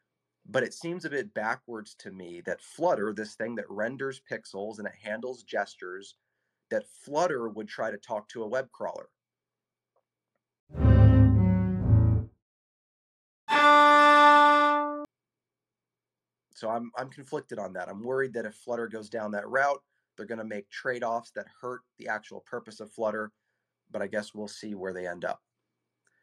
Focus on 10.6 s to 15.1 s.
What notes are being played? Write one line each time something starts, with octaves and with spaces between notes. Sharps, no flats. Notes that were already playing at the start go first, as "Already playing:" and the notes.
G#1 D2 A2 G3 C4
F#3
A1 E2
D4 A5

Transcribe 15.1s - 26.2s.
so I'm I'm conflicted on that. I'm worried that if Flutter goes down that route, they're going to make trade-offs that hurt the actual purpose of Flutter, but I guess we'll see where they end up.